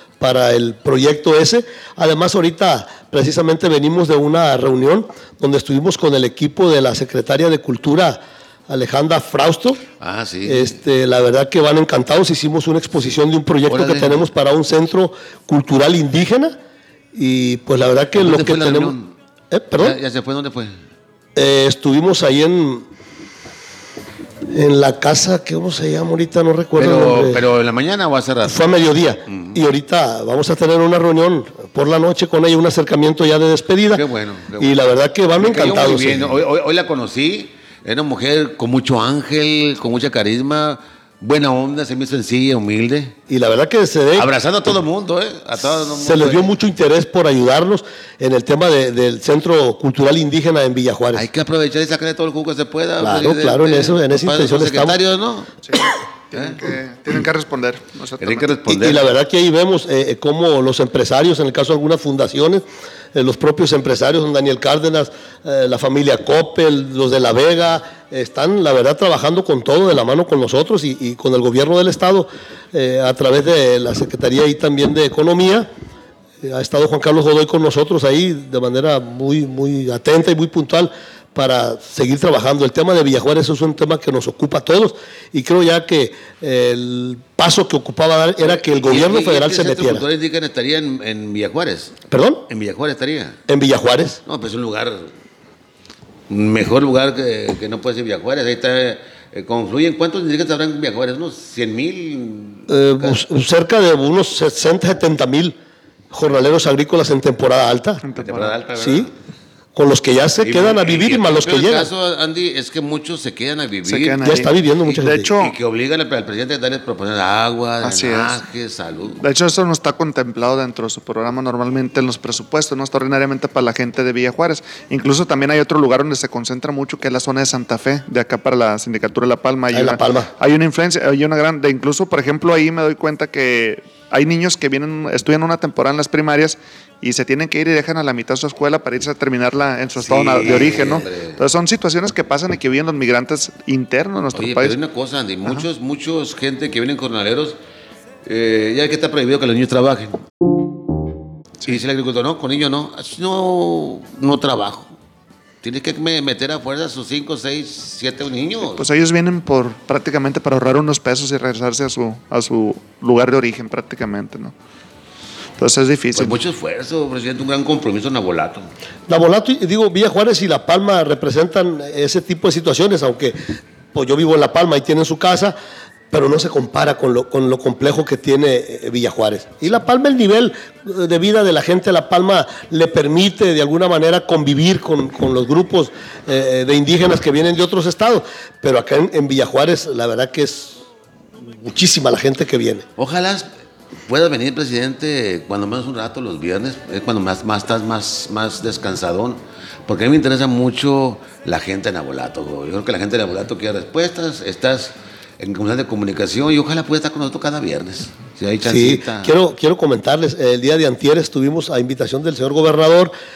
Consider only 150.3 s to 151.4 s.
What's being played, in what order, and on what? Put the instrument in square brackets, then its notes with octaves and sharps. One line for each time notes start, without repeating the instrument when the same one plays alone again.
[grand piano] D3 F3
D#2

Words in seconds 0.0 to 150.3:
para el proyecto ese. Además, ahorita precisamente venimos de una reunión donde estuvimos con el equipo de la secretaria de Cultura, Alejandra Frausto. Ah, sí. Este, la verdad que van encantados. Hicimos una exposición de un proyecto Órale. que tenemos para un centro cultural indígena. Y pues la verdad que ¿Dónde lo que tenemos. Eh, ¿Perdón? ¿Ya, ya se fue? ¿Dónde fue? Eh, estuvimos ahí en. En la casa, que ¿cómo se llama ahorita? No recuerdo. Pero, pero en la mañana o hace rato. Fue a mediodía. Y ahorita vamos a tener una reunión por la noche con ella, un acercamiento ya de despedida. Qué bueno, qué Y la verdad que van encantados. muy bien. sí. Hoy, hoy- hoy la conocí. Era una mujer con mucho ángel, con mucha carisma, buena onda, se me hizo sencilla, humilde. Y la verdad que se ve. Abrazando a todo el mundo, ¿eh? A todo el mundo. Se les dio ¿eh? mucho interés por ayudarnos en el tema de- del Centro Cultural Indígena en Villajuárez. Hay que aprovechar y sacarle todo el jugo que se pueda. Claro, claro, en eso- en esa intención secretarios, ¿no? Sí. Tienen, que, tienen que responder. Tienen que Y, responder. y la verdad que ahí vemos eh, eh, cómo los empresarios, en el caso de algunas fundaciones, eh, los propios empresarios, don Daniel Cárdenas, eh, la familia Coppel, los de La Vega, están, la verdad, trabajando con todo, de la mano con nosotros y, y con el gobierno del Estado, eh, a través de la Secretaría y también de Economía. Eh, ha estado Juan Carlos Godoy con nosotros ahí de manera muy, muy atenta y muy puntual para seguir trabajando. El tema de Villajuárez es un tema que nos ocupa a todos y creo ya que eh, el paso que ocupaba dar era que el gobierno ¿Y- y- federal y se metiera. Cultural Indígena estaría en, en Villajuárez. ¿Perdón? En Villajuárez estaría. En Villajuárez. No, pues es un lugar, mejor lugar que, que no puede ser Villajuárez. Ahí está, eh, confluyen. ¿Cuántos indígenas habrán en Villajuárez? ¿Unos 100 mil? Eh, bus- cerca de unos 60, 70 mil jornaleros agrícolas en temporada alta. temporada alta, ¿verdad? Sí, con los que ya se Y- quedan a vivir y, y más los que pero llegan. El caso, Andy, es que muchos se quedan a vivir. Quedan Ya ahí. está viviendo mucha De gente. hecho, Y que obligan al, al presidente a darles proponer agua, drenaje, salud. De hecho, eso no está contemplado dentro de su programa normalmente en los presupuestos, no extraordinariamente para la gente de Villa Juárez. Incluso también hay otro lugar donde se concentra mucho, que es la zona de Santa Fe, de acá para la sindicatura de La Palma. Hay Ah, en La una, Palma. Hay una influencia, hay una gran, de incluso, por ejemplo, ahí me doy cuenta que hay niños que vienen, estudian una temporada en las primarias y se tienen que ir y dejan a la mitad su escuela para irse a terminarla en su estado Sí, de origen, ¿no? hombre. Entonces son situaciones que pasan y que viven los migrantes internos de nuestro Oye, país. pero hay una cosa, Andy. Muchos, muchos gente que vienen jornaleros, eh, ya que está prohibido que los niños trabajen.